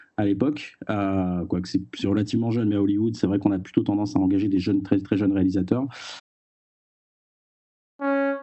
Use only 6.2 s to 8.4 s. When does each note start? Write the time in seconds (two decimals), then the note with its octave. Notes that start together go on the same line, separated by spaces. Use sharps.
8.01 C#4